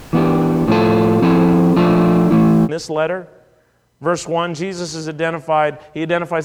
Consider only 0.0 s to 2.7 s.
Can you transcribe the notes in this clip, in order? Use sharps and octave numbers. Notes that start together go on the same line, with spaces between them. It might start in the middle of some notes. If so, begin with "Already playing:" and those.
E3 B3 D4 G4
A2 F3 C4 F4 A4
F3 C4 E4 A4
F3 A3 D4 F4
E3 A3 E4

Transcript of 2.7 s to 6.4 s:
this letter, verse 1, Jesus is identified, he identifies